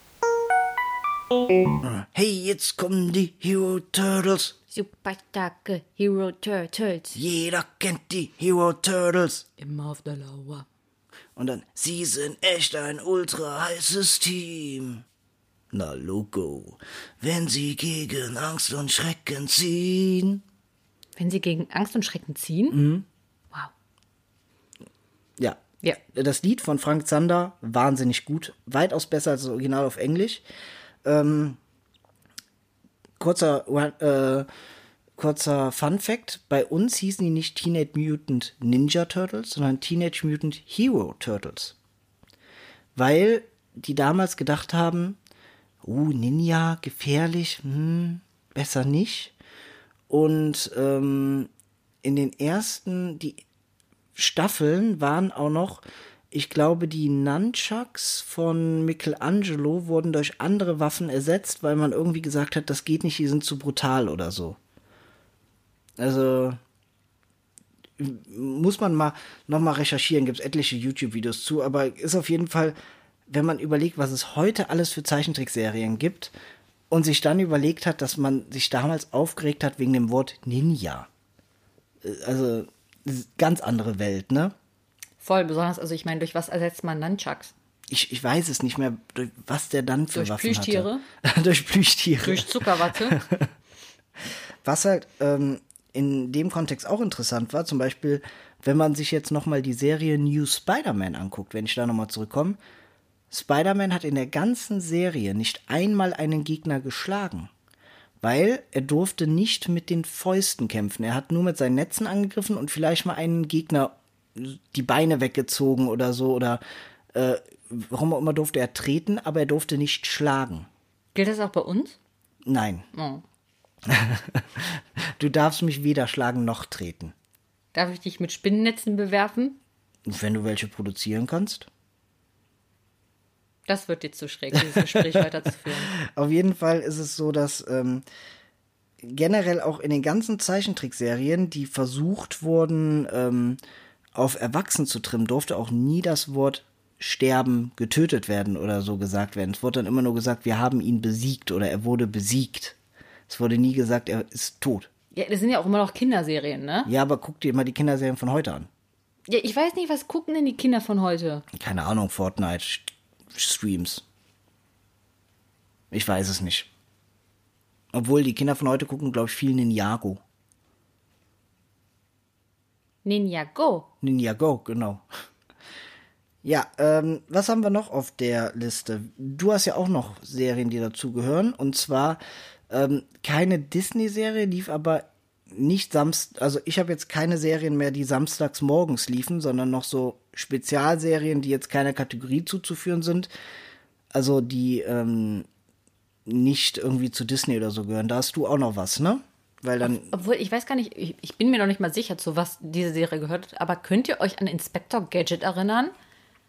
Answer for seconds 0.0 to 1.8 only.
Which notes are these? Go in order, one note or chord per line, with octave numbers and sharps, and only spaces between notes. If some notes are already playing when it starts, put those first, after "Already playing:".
A#4
F#5
B5
D6
B3
F#3
D2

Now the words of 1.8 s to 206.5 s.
Hey, jetzt kommen die Hero Turtles. Super starke Hero Turtles. Jeder kennt die Hero Turtles. Immer auf der Lauer. Und dann, sie sind echt ein ultra heißes Team. Na Logo, wenn sie gegen Angst und Schrecken ziehen. Wenn sie gegen Angst und Schrecken ziehen? Mhm. Wow. Ja. Ja. Das Lied von Frank Zander, wahnsinnig gut. Weitaus besser als das Original auf Englisch. Ähm, kurzer, äh, kurzer Fun Fact. Bei uns hießen die nicht Teenage Mutant Ninja Turtles, sondern Teenage Mutant Hero Turtles. Weil die damals gedacht haben, uh, Ninja, gefährlich, hm, besser nicht. Und ähm, in den ersten, die Staffeln waren auch noch, ich glaube, die Nunchucks von Michelangelo wurden durch andere Waffen ersetzt, weil man irgendwie gesagt hat, das geht nicht, die sind zu brutal oder so. Also muss man mal noch mal recherchieren, gibt es etliche YouTube-Videos zu, aber ist auf jeden Fall wenn man überlegt, was es heute alles für Zeichentrickserien gibt und sich dann überlegt hat, dass man sich damals aufgeregt hat wegen dem Wort Ninja. Äh, also ganz andere Welt, ne? Voll, besonders, also ich meine, durch was ersetzt man Nunchucks? Ich, ich weiß es nicht mehr, durch was der dann für durch Waffen Plüschtiere? hatte. durch Plüschtiere. Durch Zuckerwatte? was halt ähm, in dem Kontext auch interessant war, zum Beispiel, wenn man sich jetzt nochmal die Serie New Spider-Man anguckt, wenn ich da nochmal zurückkomme, Spider-Man hat in der ganzen Serie nicht einmal einen Gegner geschlagen, weil er durfte nicht mit den Fäusten kämpfen. Er hat nur mit seinen Netzen angegriffen und vielleicht mal einen Gegner die Beine weggezogen oder so oder äh, warum auch immer durfte er treten, aber er durfte nicht schlagen. Gilt das auch bei uns? Nein. Oh. du darfst mich weder schlagen noch treten. Darf ich dich mit Spinnennetzen bewerfen? Wenn du welche produzieren kannst. Das wird dir zu schräg, dieses Gespräch weiterzuführen. Auf jeden Fall ist es so, dass ähm, generell auch in den ganzen Zeichentrickserien, die versucht wurden, ähm, auf Erwachsen zu trimmen, durfte auch nie das Wort sterben, getötet werden oder so gesagt werden. Es wurde dann immer nur gesagt, wir haben ihn besiegt oder er wurde besiegt. Es wurde nie gesagt, er ist tot. Ja, das sind ja auch immer noch Kinderserien, ne? Ja, aber guck dir mal die Kinderserien von heute an. Ja, ich weiß nicht, was gucken denn die Kinder von heute? Keine Ahnung, Fortnite-Streams. Ich weiß es nicht. Obwohl die Kinder von heute gucken, glaube ich, viel Ninjago. Ninjago. Ninjago, genau. Ja, ähm, was haben wir noch auf der Liste? Du hast ja auch noch Serien, die dazugehören. Und zwar ähm, keine Disney-Serie, lief aber nicht samst, also ich habe jetzt keine Serien mehr, die samstags morgens liefen, sondern noch so Spezialserien, die jetzt keiner Kategorie zuzuführen sind. Also die ähm, nicht irgendwie zu Disney oder so gehören. Da hast du auch noch was, ne? Weil dann. Obwohl, ich weiß gar nicht, ich, ich bin mir noch nicht mal sicher, zu was diese Serie gehört, aber könnt ihr euch an Inspector Gadget erinnern?